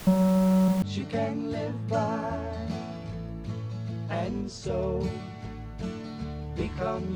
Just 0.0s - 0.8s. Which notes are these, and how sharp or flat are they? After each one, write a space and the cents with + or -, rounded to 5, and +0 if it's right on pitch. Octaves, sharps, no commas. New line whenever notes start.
F#3 +25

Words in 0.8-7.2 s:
you can live by and so become